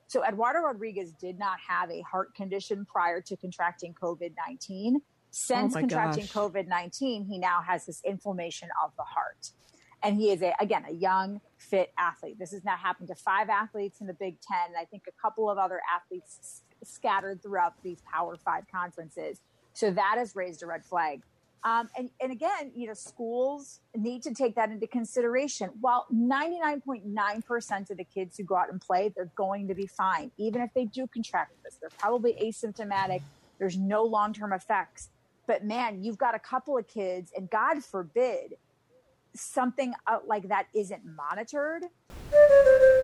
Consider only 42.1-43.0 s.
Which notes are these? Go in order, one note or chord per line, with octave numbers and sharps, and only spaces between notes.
D5
C#5
C5
C5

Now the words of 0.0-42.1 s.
So Eduardo Rodriguez did not have a heart condition prior to contracting COVID nineteen. Since Oh contracting. COVID nineteen, he now has this inflammation of the heart. And he is a again a young, fit athlete. This has now happened to five athletes in the Big Ten, and I think a couple of other athletes s- scattered throughout these Power Five conferences. So that has raised a red flag. Um, and, and again, you know, schools need to take that into consideration. While 99.9% of the kids who go out and play, they're going to be fine. Even if they do contract this, they're probably asymptomatic. There's no long-term effects. But man, you've got a couple of kids and God forbid something uh, like that isn't monitored